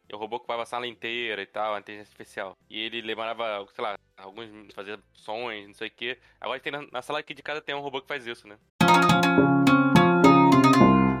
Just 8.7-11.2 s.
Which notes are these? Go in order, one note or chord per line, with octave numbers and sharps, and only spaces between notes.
F3 C#4
D#4
C#4
D#4
F3 C#4
C#4
C#3
C4 C#4
F3 C#4
C#3 D#4
C3 F4
D#4
F4
C2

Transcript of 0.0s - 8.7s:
E o robô ocupava a sala inteira e tal, a inteligência artificial. E ele lembrava, sei lá, alguns fazia sons, não sei o quê. Agora tem na, na sala aqui de casa tem um robô que faz isso, né?